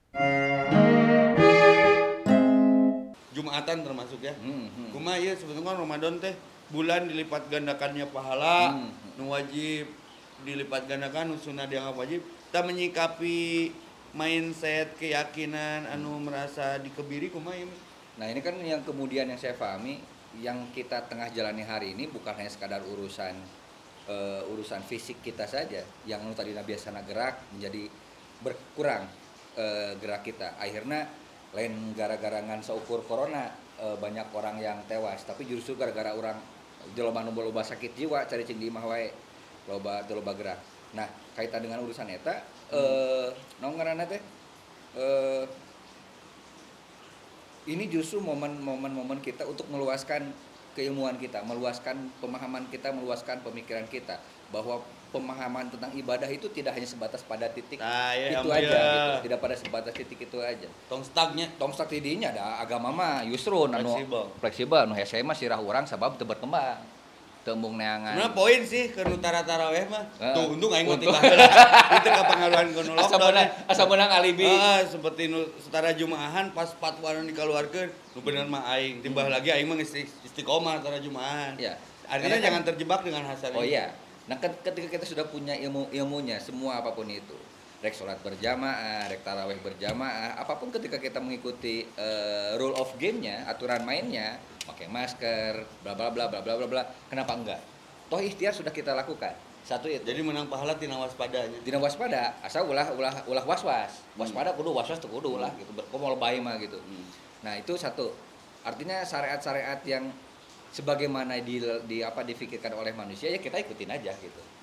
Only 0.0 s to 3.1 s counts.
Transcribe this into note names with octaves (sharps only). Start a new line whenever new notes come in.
C#3 F5
D#3 G#3 A#3 D#5
E3 G#4 D5
G#3 C4 E5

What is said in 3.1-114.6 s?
Jumatan termasuk ya Hmm, hmm. kumaha ya sebetulnya Ramadan teh bulan dilipat gandakannya pahala Hmm. nu wajib dilipat gandakan nu sunah dianggap wajib kita menyikapi mindset keyakinan anu merasa dikebiri kumaha ya Mi? Nah, ini kan yang kemudian yang saya pahami yang kita tengah jalani hari ini bukan hanya sekadar urusan eh, urusan fisik kita saja yang tadi biasa gerak menjadi berkurang eh, gerak kita. Akhirnya lain gara-gara ngan seukur corona eh, banyak orang yang tewas, tapi justru gara-gara orang loba nu loba sakit jiwa cari cing di imah wae loba loba gerak. Nah, kaitan dengan urusan eta eh naon ngaranna teh? Eh ini justru momen-momen momen kita untuk meluaskan keilmuan kita, meluaskan pemahaman kita, meluaskan pemikiran kita bahwa pemahaman tentang ibadah itu tidak hanya sebatas pada titik Nah, ya, itu ampun, aja, gitu. tidak pada sebatas titik itu aja. tong stagnya Tong stak tidinya ada agama mah justru anu Fleksibel. fleksibel, nu hese mah sirah urang sabab teu berkembang. Tembung neangan Sebenarnya poin sih ke Nutara Taraweh mah. Heeh. Tuh untung aing tiba Itu kepengaruhan ke nu asa menang asa menang alibi Ah, seperti nu setara Jumaahan pas fatwa nu dikeluarkeun, nu bener mah aing. Timbah lagi aing mah isti- istiqomah setara Jumaahan. ya Artinya Karena kan- jangan terjebak dengan hasar Oh iya. Nah, ket- ketika kita sudah punya ilmu ilmunya semua apa pun itu, rek sholat berjamaah, rek taraweh berjamaah, apa pun ketika kita mengikuti eh, rule of game-nya, aturan mainnya, pakai masker, bla bla bla bla bla bla bla, kenapa enggak? Toh ikhtiar sudah kita lakukan. Satu itu. Jadi menang pahala tina waspadanya. tidak waspada, asal ulah ulah ulah was-was. Waspada kudu was-was tuh kudu lah gitu. Kok mau lebay mah gitu. Hmm. Nah, itu satu. Artinya syariat-syariat yang sebagaimana di, di apa difikirkan oleh manusia ya kita ikutin aja gitu.